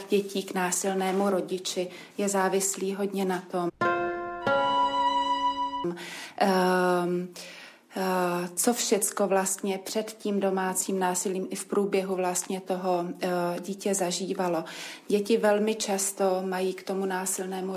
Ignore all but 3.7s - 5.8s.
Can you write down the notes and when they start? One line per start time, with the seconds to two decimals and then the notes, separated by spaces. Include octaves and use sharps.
3.81 F4 C5
4.47 C#4 B5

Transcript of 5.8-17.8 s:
um, co všecko vlastně před tím domácím násilím i v průběhu vlastně toho eh, dítě zažívalo. Děti velmi často mají k tomu násilnému